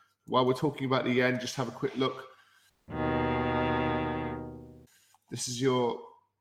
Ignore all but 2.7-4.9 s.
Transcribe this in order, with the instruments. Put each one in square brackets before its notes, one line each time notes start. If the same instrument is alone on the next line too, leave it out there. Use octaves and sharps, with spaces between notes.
[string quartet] D#2 B2 D#3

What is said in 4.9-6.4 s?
This is your